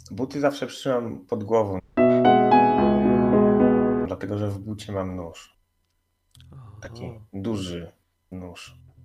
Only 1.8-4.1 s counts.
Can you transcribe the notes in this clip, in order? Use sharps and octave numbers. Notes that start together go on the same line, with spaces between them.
B2 E5
G#3 F#5
B3 G#5
C#2
B2
G#3
B3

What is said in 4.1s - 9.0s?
dlatego że w bucie mam nóż. Taki O, duży nóż.